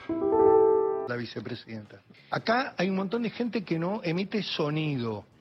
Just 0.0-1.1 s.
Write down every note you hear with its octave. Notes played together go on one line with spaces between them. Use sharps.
E4
G4
A4
G4
A4